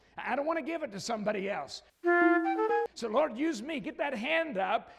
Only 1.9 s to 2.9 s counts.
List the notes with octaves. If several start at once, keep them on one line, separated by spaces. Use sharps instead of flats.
F4
E4
G5
A4
A#4 G#5